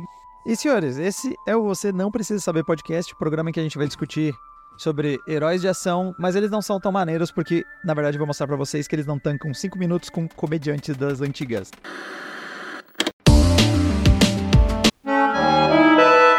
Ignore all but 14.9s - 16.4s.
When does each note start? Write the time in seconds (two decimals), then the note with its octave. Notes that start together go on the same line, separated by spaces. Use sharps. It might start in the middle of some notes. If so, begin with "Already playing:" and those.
15.06 A3 C#4
15.33 D#2 G3 G#5
15.70 D#4 E4
15.98 B4 E5 A5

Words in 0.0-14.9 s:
E senhores, esse é o Você Não Precisa Saber Podcast, o programa em que a gente vai discutir sobre heróis de ação, mas eles não são tão maneiros porque, na verdade, eu vou mostrar pra vocês que eles não tancam 5 minutos com comediantes das antigas.